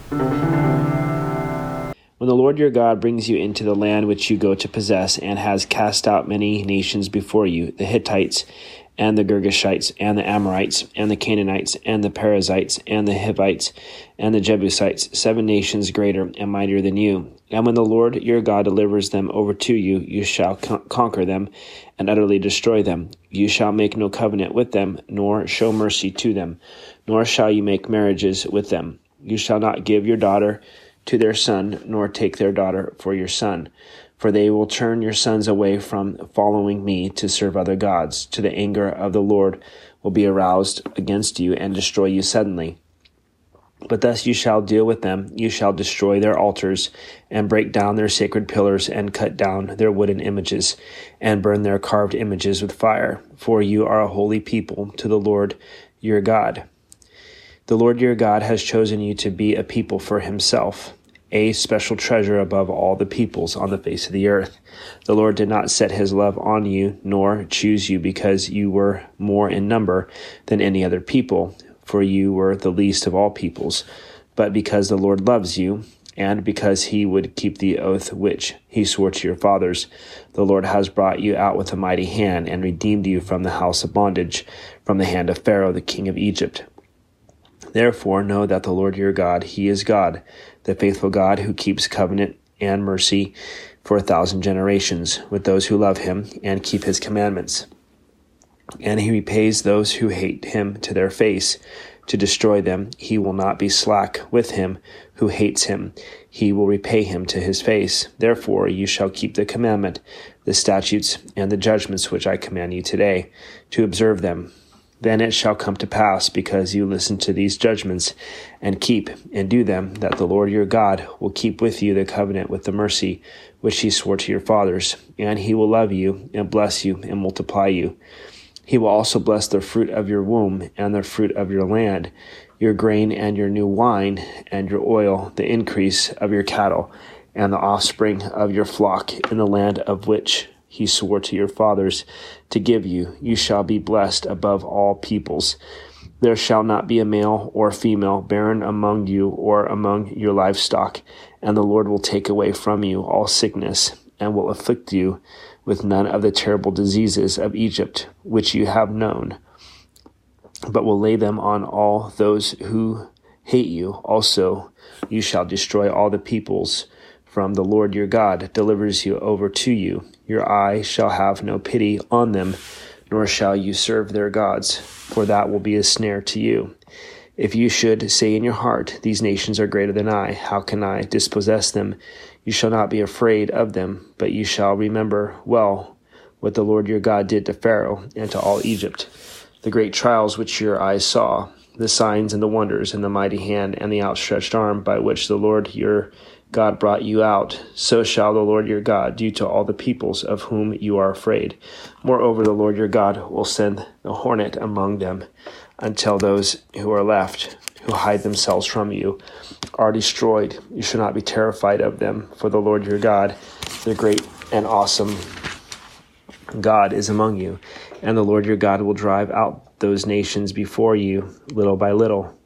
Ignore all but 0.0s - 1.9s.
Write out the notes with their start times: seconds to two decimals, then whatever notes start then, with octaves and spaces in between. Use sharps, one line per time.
0.12 D3
0.19 C3
0.31 D3
0.42 E3
0.53 D3
0.64 C3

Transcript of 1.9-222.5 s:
When the Lord your God brings you into the land which you go to possess, and has cast out many nations before you, the Hittites, and the Girgashites, and the Amorites, and the Canaanites, and the Perizzites, and the Hivites, and the Jebusites, seven nations greater and mightier than you. And when the Lord your God delivers them over to you, you shall con- conquer them and utterly destroy them. You shall make no covenant with them, nor show mercy to them, nor shall you make marriages with them. You shall not give your daughter to their son, nor take their daughter for your son. For they will turn your sons away from following me to serve other gods. To the anger of the Lord will be aroused against you and destroy you suddenly. But thus you shall deal with them. You shall destroy their altars, and break down their sacred pillars, and cut down their wooden images, and burn their carved images with fire. For you are a holy people to the Lord your God. The Lord your God has chosen you to be a people for himself, a special treasure above all the peoples on the face of the earth. The Lord did not set his love on you, nor choose you because you were more in number than any other people, for you were the least of all peoples, but because the Lord loves you, and because he would keep the oath which he swore to your fathers. The Lord has brought you out with a mighty hand and redeemed you from the house of bondage, from the hand of Pharaoh, the king of Egypt. Therefore, know that the Lord your God, He is God, the faithful God who keeps covenant and mercy for a thousand generations with those who love Him and keep His commandments. And He repays those who hate Him to their face to destroy them. He will not be slack with him who hates him. He will repay him to his face. Therefore, you shall keep the commandment, the statutes, and the judgments which I command you today, to observe them then it shall come to pass, because you listen to these judgments and keep and do them, that the Lord your God will keep with you the covenant with the mercy which he swore to your fathers, and he will love you and bless you and multiply you. He will also bless the fruit of your womb and the fruit of your land, your grain and your new wine and your oil, the increase of your cattle and the offspring of your flock in the land of which he swore to your fathers to give you. You shall be blessed above all peoples. There shall not be a male or female barren among you or among your livestock, and the Lord will take away from you all sickness, and will afflict you with none of the terrible diseases of Egypt, which you have known, but will lay them on all those who hate you. Also, you shall destroy all the peoples from the Lord your God delivers you over to you. Your eye shall have no pity on them, nor shall you serve their gods, for that will be a snare to you. If you should say in your heart, These nations are greater than I, how can I dispossess them? You shall not be afraid of them, but you shall remember well what the Lord your God did to Pharaoh and to all Egypt, the great trials which your eyes saw, the signs and the wonders, and the mighty hand and the outstretched arm by which the Lord your God brought you out, so shall the Lord your God do to all the peoples of whom you are afraid. Moreover, the Lord your God will send the hornet among them until those who are left, who hide themselves from you, are destroyed. You shall not be terrified of them, for the Lord your God, the great and awesome God, is among you, and the Lord your God will drive out those nations before you little by little